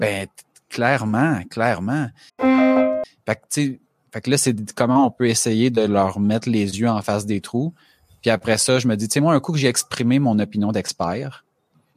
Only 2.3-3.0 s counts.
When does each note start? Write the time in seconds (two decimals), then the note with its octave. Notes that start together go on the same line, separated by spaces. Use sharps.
2.41 C4 C5
2.58 D#5
2.76 D#5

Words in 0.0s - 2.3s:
ben, clairement, clairement.